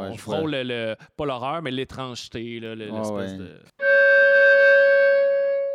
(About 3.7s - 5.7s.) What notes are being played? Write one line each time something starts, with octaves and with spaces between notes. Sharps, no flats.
C#5 G6